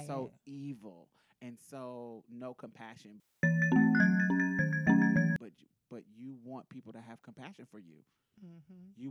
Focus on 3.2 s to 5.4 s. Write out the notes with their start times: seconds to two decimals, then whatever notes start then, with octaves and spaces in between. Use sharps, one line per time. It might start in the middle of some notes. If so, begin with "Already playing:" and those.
3.43 E3 A6
3.62 A6
3.72 A3 C4
3.95 F#6
4.00 F#3 G#6
4.20 A6
4.30 C#4
4.40 A6
4.59 D#3 G#6
4.73 G#6
4.87 F#3 A3 C#4 A6
5.02 G#6
5.16 E3 G#6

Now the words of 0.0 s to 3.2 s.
so it. evil and so no compassion.